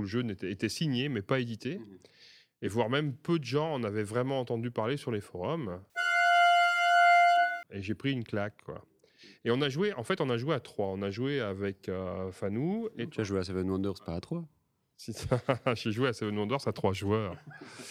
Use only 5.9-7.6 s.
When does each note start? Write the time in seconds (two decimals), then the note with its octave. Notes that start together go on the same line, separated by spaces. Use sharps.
5.97 F5 F#6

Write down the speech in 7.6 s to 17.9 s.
Et j'ai pris une claque, quoi. Et on a joué, en fait, on a joué à trois. On a joué avec euh, Fanou et Tu as joué à Seven Wonders, pas à trois. J'ai joué à Seven Wonders à trois joueurs.